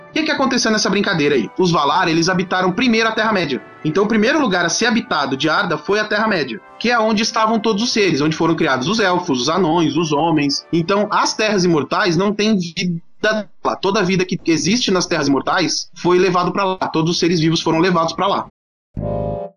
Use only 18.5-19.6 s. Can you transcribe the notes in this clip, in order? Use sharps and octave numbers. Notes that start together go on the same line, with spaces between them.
G#1 A#2 F3 G3 G#3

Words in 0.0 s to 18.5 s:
O que, que aconteceu nessa brincadeira aí? Os Valar, eles habitaram primeiro a Terra-média. Então, o primeiro lugar a ser habitado de Arda foi a Terra-média, que é onde estavam todos os seres, onde foram criados os elfos, os anões, os homens. Então, as Terras Imortais não têm vida lá. Toda a vida que existe nas Terras Imortais foi levado pra lá. Todos os seres vivos foram levados pra lá.